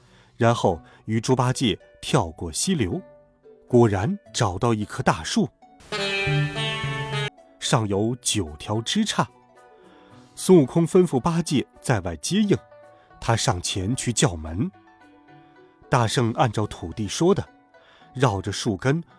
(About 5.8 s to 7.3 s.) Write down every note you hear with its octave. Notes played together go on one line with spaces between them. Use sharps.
G#3
G3
D3
A3
C#3
G#3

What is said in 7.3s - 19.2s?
上有九条枝杈。孙悟空吩咐八戒在外接应。他上前去叫门。大圣按照土地说的，绕着树根